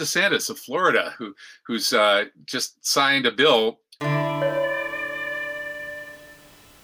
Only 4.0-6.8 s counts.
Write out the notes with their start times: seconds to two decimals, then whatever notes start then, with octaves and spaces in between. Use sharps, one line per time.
4.01 D3 E4 D5
4.42 C#5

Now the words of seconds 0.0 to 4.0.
DeSantis of Florida, who who's uh, just signed a bill